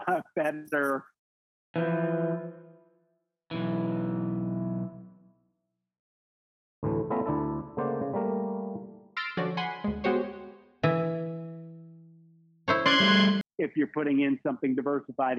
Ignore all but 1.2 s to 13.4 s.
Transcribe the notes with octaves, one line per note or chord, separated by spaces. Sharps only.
E3 F3
B1 E3
D2 A2 E3 A3
A3 B3 C#4 F4 E5 A#5
D2 D4 E4 A4
C#3 A3 A#3 C5 D5 F#5
C#3
G3 A3 A#3 A#4
C6 E6 F6 A6 A#6 D7
D3 F3 C#4 F#4 D5
F#5 G#5 B5 C6
D2 G#3
G#3 B3 F#4 G4 C5 C#5
E3 E5
E4 C5 C#5
C#4 D5 C6 F#6 G#6
G3 A3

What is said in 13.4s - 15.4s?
if you're putting in something diversified